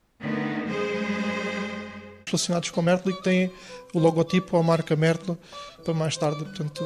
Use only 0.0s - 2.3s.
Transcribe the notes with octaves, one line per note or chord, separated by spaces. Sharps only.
D3 D#3 A3 B3
F#2 G#3 G#4 C5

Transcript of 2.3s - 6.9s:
relacionados com a e que têm o logotipo ou a marca Mertla para mais tarde, portanto,